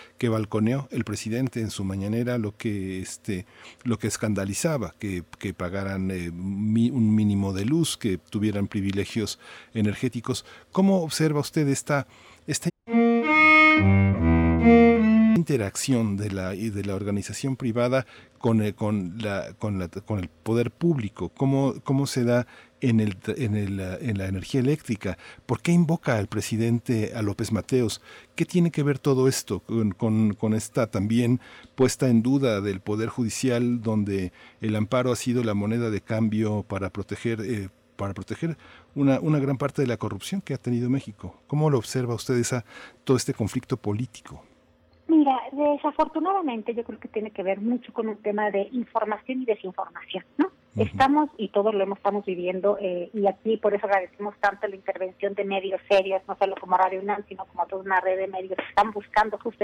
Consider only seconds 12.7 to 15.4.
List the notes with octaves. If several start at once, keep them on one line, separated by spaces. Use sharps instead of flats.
A#3
D#4
G2
E2
A#3
A3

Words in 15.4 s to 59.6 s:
interacción de la, de la organización privada con el, con la, con la, con el poder público, cómo, cómo se da en, el, en, el, en la energía eléctrica, por qué invoca al presidente a López Mateos, qué tiene que ver todo esto con, con, con esta también puesta en duda del poder judicial, donde el amparo ha sido la moneda de cambio para proteger eh, para proteger una, una gran parte de la corrupción que ha tenido México. ¿Cómo lo observa usted esa, todo este conflicto político? Mira, desafortunadamente yo creo que tiene que ver mucho con un tema de información y desinformación, ¿no? Estamos, y todos lo hemos, estamos viviendo, eh, y aquí por eso agradecemos tanto la intervención de medios serios, no solo como Radio UNAM, sino como toda una red de medios que están buscando justo